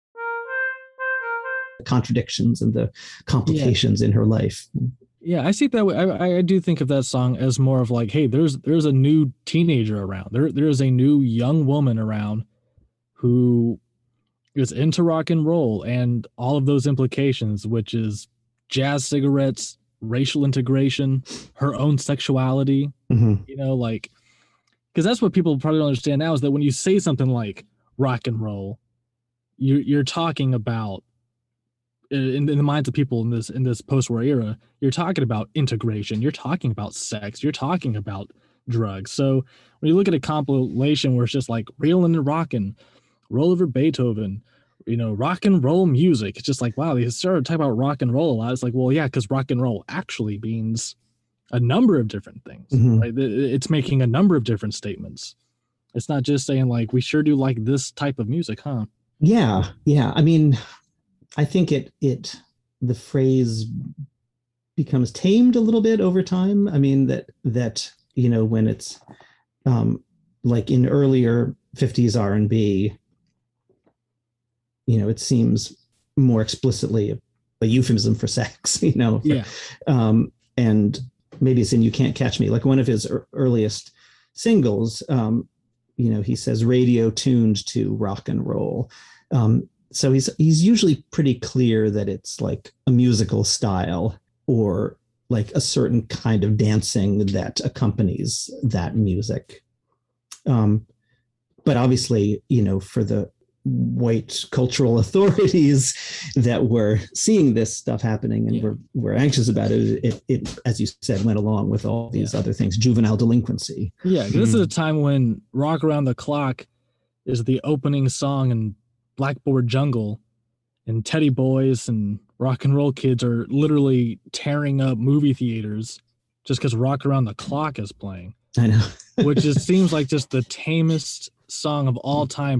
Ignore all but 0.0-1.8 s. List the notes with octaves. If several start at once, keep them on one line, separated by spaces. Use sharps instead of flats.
A#4
C5
C5
A#4
C5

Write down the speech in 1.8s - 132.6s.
contradictions and the complications in her life. Yeah, I see it that way. I, I do think of that song as more of like, hey, there's there's a new teenager around. There there is a new young woman around who is into rock and roll and all of those implications, which is jazz cigarettes, racial integration, her own sexuality. Mhm. You know, like because that's what people probably don't understand now is that when you say something like rock and roll, you're you're talking about in, in the minds of people in this in this post-war era, you're talking about integration, you're talking about sex, you're talking about drugs. So when you look at a compilation where it's just like reeling and rocking, roll over Beethoven, you know, rock and roll music, it's just like wow, they started talking about rock and roll a lot. It's like, well, yeah, because rock and roll actually means a number of different things. Mhm. Right? It's making a number of different statements. It's not just saying like we sure do like this type of music, huh? Yeah, yeah. I mean, I think it it the phrase becomes tamed a little bit over time. I mean that that you know when it's um, like in earlier 50s R&B, you know, it seems more explicitly a, a euphemism for sex. You know, for- Yeah. um, and maybe it's in "You Can't Catch Me," like one of his ear- earliest singles. Um, you know, he says radio tuned to rock and roll. Um, so he's he's usually pretty clear that it's like a musical style or like a certain kind of dancing that accompanies that music. Um, but obviously, you know, for the white cultural authorities that were seeing this stuff happening and Yeah. were, were anxious about it, it, it, as you said, went along with all these Yeah. other things, juvenile delinquency. Yeah, 'cause this is a hmm. time when Rock Around the Clock is the opening song in Blackboard Jungle, and Teddy Boys and Rock and Roll Kids are literally tearing up movie theaters just because Rock Around the Clock is playing, I know. which just seems like just the tamest song of all time,